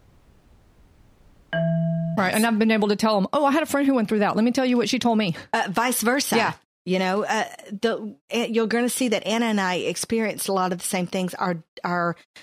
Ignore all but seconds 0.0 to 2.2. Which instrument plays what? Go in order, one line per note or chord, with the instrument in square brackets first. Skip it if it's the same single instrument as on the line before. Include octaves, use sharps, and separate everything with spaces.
[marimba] E3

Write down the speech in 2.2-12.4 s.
right and i've been able to tell them oh i had a friend who went through that let me tell you what she told me uh, vice versa. Yeah. You know, uh, the you're going to see that Anna and I experienced a lot of the same things. Our our